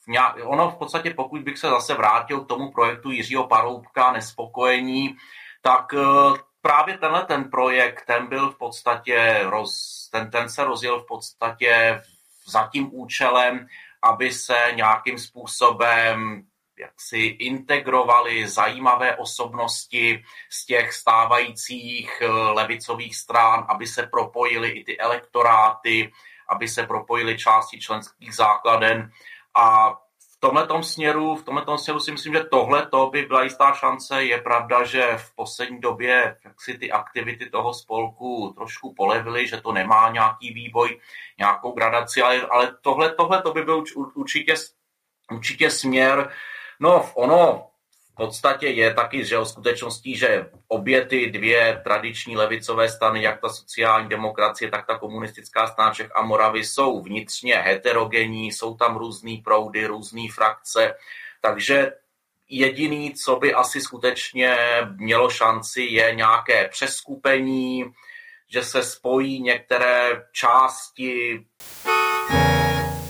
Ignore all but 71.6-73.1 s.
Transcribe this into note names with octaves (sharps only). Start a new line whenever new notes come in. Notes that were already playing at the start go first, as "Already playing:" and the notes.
F#4 A4 D#6
E2 C#3 A#4 G#5 A#6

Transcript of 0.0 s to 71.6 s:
ono v podstatě, pokud bych se zase vrátil k tomu projektu Jiřího Paroubka, nespokojení, tak eh, právě tenhle ten projekt, ten byl v podstatě, roz, ten, ten se rozjel v podstatě za tím účelem, aby se nějakým způsobem jak si integrovali zajímavé osobnosti z těch stávajících eh, levicových strán, aby se propojili i ty elektoráty, aby se propojili části členských základen a tomhle směru, v tomhle směru si myslím, že tohle to by byla jistá šance. Je pravda, že v poslední době jak si ty aktivity toho spolku trošku polevily, že to nemá nějaký vývoj, nějakou gradaci, ale, ale tohle, tohle to by byl určitě, určitě směr. No, ono podstatě je taky že o skutečností, že obě ty dvě tradiční levicové strany, jak ta sociální demokracie, tak ta komunistická strana Čech a Moravy, jsou vnitřně heterogenní, jsou tam různý proudy, různé frakce, takže jediný, co by asi skutečně mělo šanci, je nějaké přeskupení, že se spojí některé části